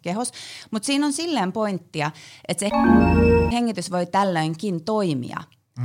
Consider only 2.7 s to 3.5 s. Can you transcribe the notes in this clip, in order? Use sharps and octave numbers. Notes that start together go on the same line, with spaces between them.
A#3 C#4 D5 G#5 A5
E2 F3 G#3 A#3 F4
G#1 A#4 E7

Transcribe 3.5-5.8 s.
hengitys voi tällöinkin toimia mm.